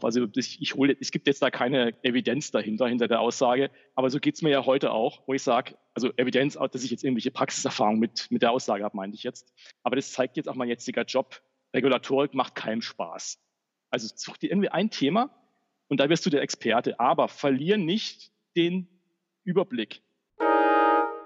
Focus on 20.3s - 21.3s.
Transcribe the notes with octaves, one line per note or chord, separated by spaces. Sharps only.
D#4 E4 G#4 A#4 C#5 D5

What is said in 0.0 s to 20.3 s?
Also das, ich hole, es gibt jetzt da keine Evidenz dahinter, hinter der Aussage. Aber so geht's mir ja heute auch, wo ich sage, also Evidenz, dass ich jetzt irgendwelche Praxiserfahrung mit, mit der Aussage habe, meinte ich jetzt. Aber das zeigt jetzt auch mein jetziger Job. Regulatorik macht keinen Spaß. Also such dir irgendwie ein Thema und da wirst du der Experte. Aber verlier nicht den Überblick